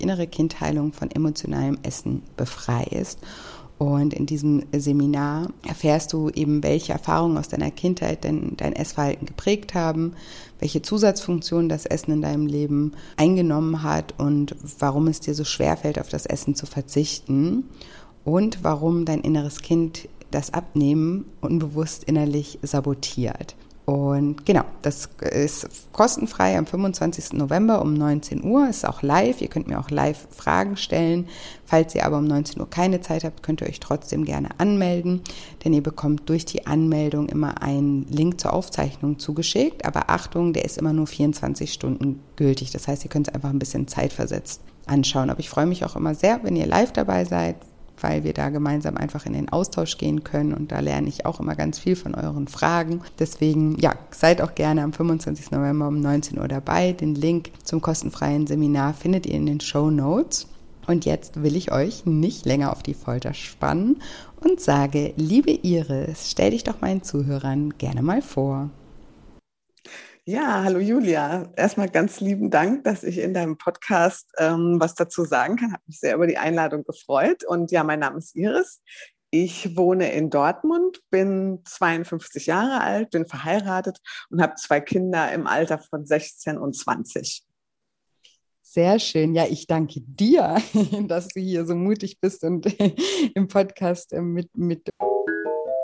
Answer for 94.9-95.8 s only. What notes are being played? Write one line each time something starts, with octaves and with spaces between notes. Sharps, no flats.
G4 G#4 B4 D#5 F#5 G#5
E4 G#4 F#6 G#6
F#4 A#4 D#5 A5
C5 E5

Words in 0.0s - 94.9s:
innere Kindheilung von emotionalem Essen befreist. Und in diesem Seminar erfährst du eben, welche Erfahrungen aus deiner Kindheit denn dein Essverhalten geprägt haben, welche Zusatzfunktionen das Essen in deinem Leben eingenommen hat und warum es dir so schwer fällt, auf das Essen zu verzichten und warum dein inneres Kind das Abnehmen unbewusst innerlich sabotiert. Und genau, das ist kostenfrei am 25. November um 19 Uhr, ist auch live. Ihr könnt mir auch live Fragen stellen. Falls ihr aber um 19 Uhr keine Zeit habt, könnt ihr euch trotzdem gerne anmelden, denn ihr bekommt durch die Anmeldung immer einen Link zur Aufzeichnung zugeschickt. Aber Achtung, der ist immer nur 24 Stunden gültig. Das heißt, ihr könnt es einfach ein bisschen zeitversetzt anschauen. Aber ich freue mich auch immer sehr, wenn ihr live dabei seid, weil wir da gemeinsam einfach in den Austausch gehen können und da lerne ich auch immer ganz viel von euren Fragen. Deswegen, ja, seid auch gerne am 25. November um 19 Uhr dabei. Den Link zum kostenfreien Seminar findet ihr in den Show Notes. Und jetzt will ich euch nicht länger auf die Folter spannen und sage, liebe Iris, stell dich doch meinen Zuhörern gerne mal vor. Ja, hallo Julia. Erstmal ganz lieben Dank, dass ich in deinem Podcast ähm, was dazu sagen kann. Habe mich sehr über die Einladung gefreut. Und ja, mein Name ist Iris. Ich wohne in Dortmund, bin 52 Jahre alt, bin verheiratet und habe zwei Kinder im Alter von 16 und 20. Sehr schön. Ja, ich danke dir, dass du hier so mutig bist und im Podcast äh, mit, mit